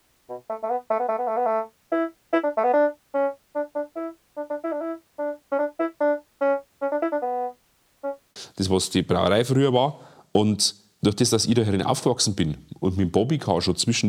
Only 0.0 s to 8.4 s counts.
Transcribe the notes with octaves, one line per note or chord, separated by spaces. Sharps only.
B2
A3
A3
B3
A3
B3
A3
B3
A3
B3
A3
E4
E4
D4
A3
B3
D4
C#4
D4
D4
E4
D4
D4
E4
D4
E4
D4
C#4
D4
E4
D4
C#4
C#4
D4
E4
D4
B3
C#4